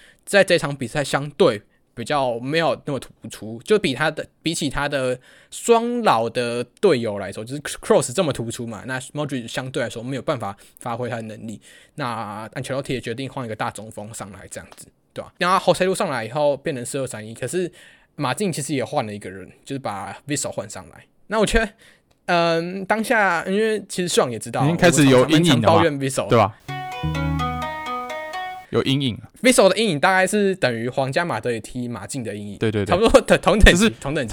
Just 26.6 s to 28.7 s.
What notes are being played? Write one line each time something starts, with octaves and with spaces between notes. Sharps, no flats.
C#3 F#4
B4
D#2 D#3
C#4
B3
D#4
B3
D#4
F#4